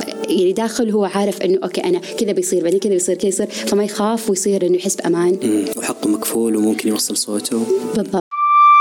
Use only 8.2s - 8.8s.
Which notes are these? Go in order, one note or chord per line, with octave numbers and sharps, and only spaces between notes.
D6